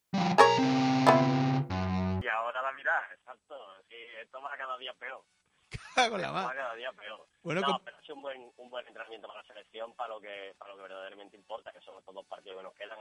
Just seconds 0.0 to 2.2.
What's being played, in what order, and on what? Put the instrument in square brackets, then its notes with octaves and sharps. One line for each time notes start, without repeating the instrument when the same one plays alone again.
[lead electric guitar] F3 G3
[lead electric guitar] B1 A#5 [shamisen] G#4 A#4 C#5
[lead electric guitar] C#3 C4
[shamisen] B3 E4 F4
[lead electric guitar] F#2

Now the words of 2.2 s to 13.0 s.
Y ahora la mirada, exacto. Sí, esto va cada día peor. Cago la va cada día peor. Bueno, no, com- pero ha sido un buen, un buen entrenamiento para la selección, para lo que para lo que verdaderamente importa, que son estos dos partidos que nos quedan,